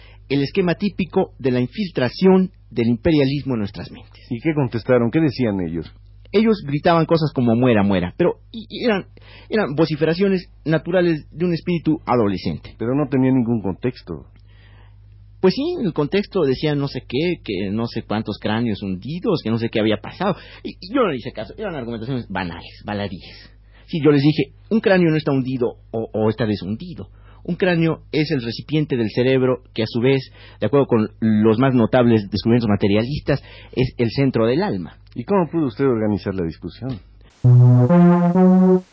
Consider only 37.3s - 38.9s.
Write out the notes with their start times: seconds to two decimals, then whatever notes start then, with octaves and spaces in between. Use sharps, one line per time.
37.44 B2
37.89 F3
38.35 F#3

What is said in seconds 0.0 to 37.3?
el esquema típico de la infiltración del imperialismo en nuestras mentes. ¿Y qué contestaron? ¿Qué decían ellos? Ellos gritaban cosas como muera, muera, pero eran, eran vociferaciones naturales de un espíritu adolescente. Pero no tenía ningún contexto. Pues sí, en el contexto decían no sé qué, que no sé cuántos cráneos hundidos, que no sé qué había pasado. Y, y yo no le hice caso, eran argumentaciones banales, baladíes. Sí, yo les dije, un cráneo no está hundido o, o está deshundido. Un cráneo es el recipiente del cerebro que a su vez, de acuerdo con los más notables descubrimientos materialistas, es el centro del alma. ¿Y cómo pudo usted organizar la discusión?